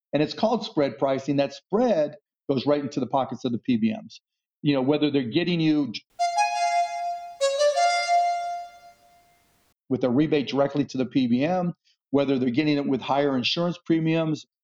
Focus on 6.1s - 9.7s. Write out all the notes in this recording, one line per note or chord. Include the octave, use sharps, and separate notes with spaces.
F5
G#5
F5
C#5
D5
F5